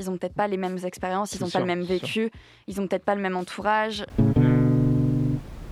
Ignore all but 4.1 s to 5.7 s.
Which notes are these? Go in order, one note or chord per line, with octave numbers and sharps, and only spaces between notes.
A2 C#3
B2 D3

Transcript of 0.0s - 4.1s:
Ils ont peut-être pas les mêmes expériences, ils C'est ont sûr, pas le même sûr. vécu, ils ont peut-être pas le même entourage.